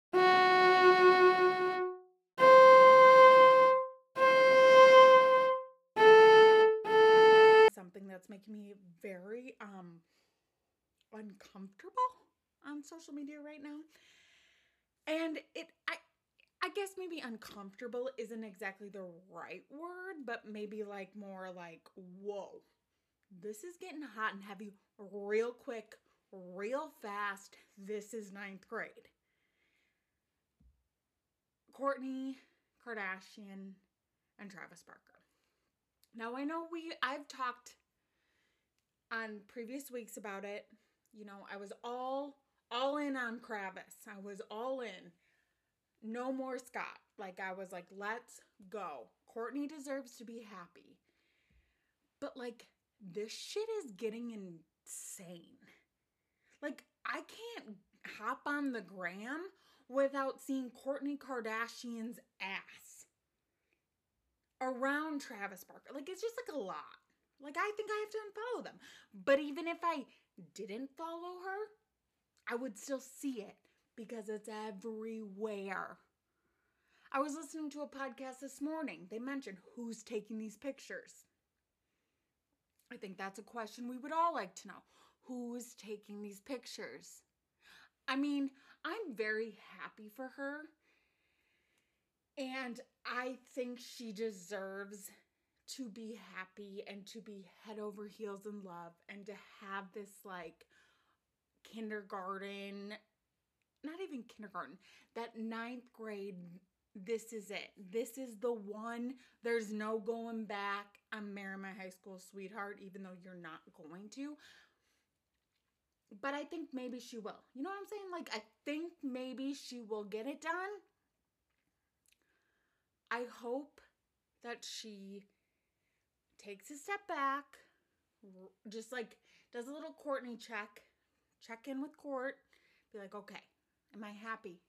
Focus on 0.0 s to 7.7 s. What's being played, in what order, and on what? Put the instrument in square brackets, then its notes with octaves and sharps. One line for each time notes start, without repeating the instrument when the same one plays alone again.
[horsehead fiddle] F#4
C5
C5
A4
A4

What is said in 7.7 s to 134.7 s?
something that's making me very um uncomfortable on social media right now. And it I I guess maybe uncomfortable isn't exactly the right word, but maybe like more like whoa. This is getting hot and heavy real quick, real fast. This is ninth grade. Kourtney Kardashian and Travis Barker. Now I know we I've talked on previous weeks about it. You know, I was all all in on Travis. I was all in. No more Scott. Like I was like, let's go. Kourtney deserves to be happy. But like this shit is getting insane. Like I can't hop on the gram without seeing Kourtney Kardashian's ass around Travis Barker. Like it's just like a lot. Like I think I have to unfollow them. But even if I didn't follow her, I would still see it because it's everywhere. I was listening to a podcast this morning. They mentioned who's taking these pictures. I think that's a question we would all like to know. Who's taking these pictures? I mean, I'm very happy for her. And I think she deserves to be happy and to be head over heels in love and to have this like kindergarten, not even kindergarten, that ninth grade. This is it. This is the one. There's no going back. I'm marrying my high school sweetheart, even though you're not going to. But I think maybe she will. You know what I'm saying? Like, I think maybe she will get it done. I hope that she takes a step back, just like does a little Kourtney check, check in with Court, be like, okay, am I happy?